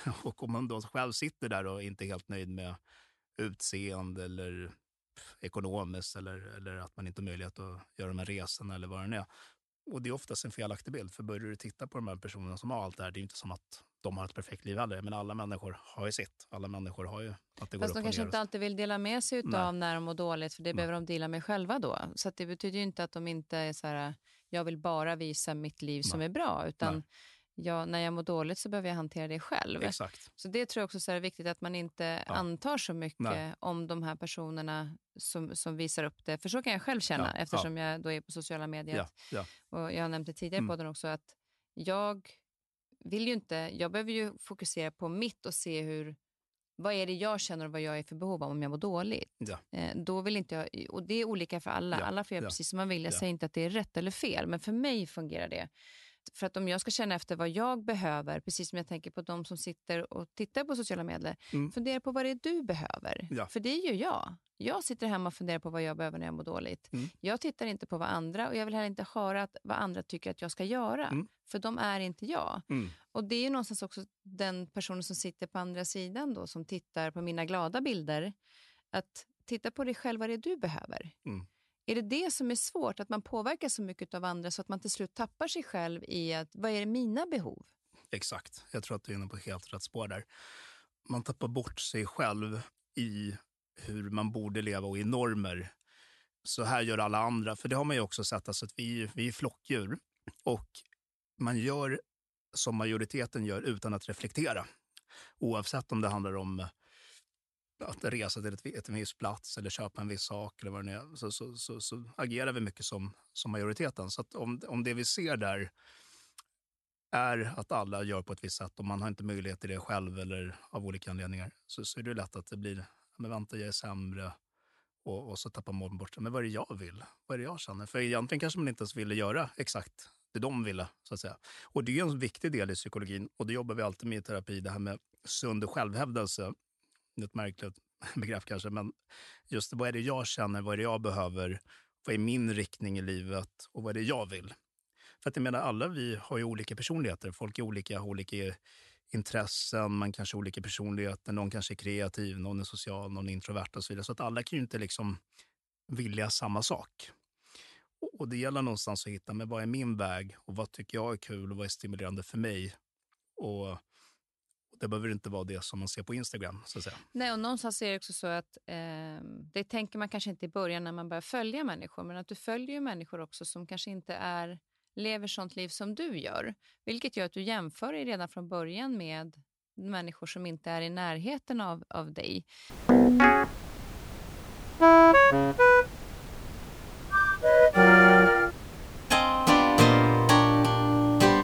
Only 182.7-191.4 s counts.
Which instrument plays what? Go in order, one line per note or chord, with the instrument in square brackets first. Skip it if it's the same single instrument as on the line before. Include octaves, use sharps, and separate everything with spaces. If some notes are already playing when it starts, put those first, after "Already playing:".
[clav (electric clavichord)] C2 [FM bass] B3
[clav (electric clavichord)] C#4 F#4 G#4
[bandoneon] E4
C#5
C#3
B4
[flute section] D6 G6
[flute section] B4 C#5 [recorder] D#5
[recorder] F#3 [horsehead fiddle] F4 D5 [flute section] A#4 G5 F6
[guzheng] C4 D#5 F5 G#5 A5
B3 D4 F4 G4 D5
A#2 B3 A#4 C5 D#5 F5
D4 G4 C#5 A#5
D4
G3 B3 G4 C5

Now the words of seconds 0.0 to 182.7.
Och om man då själv sitter där och inte är helt nöjd med utseende eller ekonomiskt eller, eller att man inte har möjlighet att göra de här resorna eller vad det är. Och det är oftast en felaktig bild. För börjar du titta på de här personerna som har allt det här, det är inte som att de har ett perfekt liv heller. Men alla människor har ju sitt. Alla människor har ju att det Fast de kanske inte alltid vill dela med sig av när de mår dåligt, för det Nej. behöver de dela med själva då. Så det betyder ju inte att de inte är så här, jag vill bara visa mitt liv som Nej. är bra, utan Nej. Jag, när jag mår dåligt så behöver jag hantera det själv. Exakt. Så det tror jag också så är viktigt att man inte Ja. antar så mycket Nej. om de här personerna som, som visar upp det. För så kan jag själv känna Ja, eftersom jag då är på sociala medier. Ja, ja. Och jag har nämnt det tidigare Mm. podden också att jag vill ju inte, jag behöver ju fokusera på mitt och se hur, vad är det jag känner och vad jag är för behov av om jag mår dåligt. Ja. Eh, då vill inte jag, och det är olika för alla, Ja, alla får göra ja. precis som man vill. Jag Ja. säger inte att det är rätt eller fel, men för mig fungerar det. För att om jag ska känna efter vad jag behöver, precis som jag tänker på de som sitter och tittar på sociala medier, Mm. fundera på vad det är du behöver. Ja. För det är ju jag. Jag sitter hemma och funderar på vad jag behöver när jag mår dåligt. Mm. Jag tittar inte på vad andra och jag vill heller inte höra att, vad andra tycker att jag ska göra. Mm. För de är inte jag. Mm. Och det är ju någonstans också den personen som sitter på andra sidan då, som tittar på mina glada bilder. Att titta på dig själv, vad det är du behöver. Är det det som är svårt, att man påverkar så mycket av andra så att man till slut tappar sig själv i att vad är mina behov? Exakt. Jag tror att du är inne på helt rätt spår där. Man tappar bort sig själv i hur man borde leva och i normer. Så här gör alla andra. För det har man ju också sett, alltså att vi, vi är flockdjur. Och man gör som majoriteten gör utan att reflektera. Oavsett om det handlar om att resa till ett, ett, en viss plats eller köpa en viss sak eller vad det är, så, så, så, så agerar vi mycket som, som majoriteten. Så att om, om det vi ser där är att alla gör på ett visst sätt och man har inte möjlighet till det själv eller av olika anledningar, så, så är det lätt att det blir, men vänta jag är sämre och, och så tappar man bort. Men vad är det jag vill? Vad är det jag känner? För egentligen kanske man inte ens ville göra exakt det de ville. så att säga. Och det är en viktig del i psykologin och det jobbar vi alltid med i terapi, det här med sund självhävdelse. Det är ett märkligt begrepp kanske, men just vad är det jag känner, vad är det jag behöver, vad är min riktning i livet och vad är det jag vill? För att jag menar, alla vi har ju olika personligheter. Folk är olika, har olika intressen, man kanske har olika personligheter. Någon kanske är kreativ, någon är social, någon är introvert och så vidare. Så att alla kan ju inte liksom vilja samma sak. Och, det gäller någonstans att hitta, men vad är min väg och vad tycker jag är kul och vad är stimulerande för mig? Och det behöver inte vara det som man ser på Instagram, så att säga. Nej, och någonstans är det också så att eh, det tänker man kanske inte i början när man börjar följa människor, men att du följer människor också som kanske inte är lever sånt liv som du gör. Vilket gör att du jämför dig redan från början med människor som inte är i närheten av, av dig.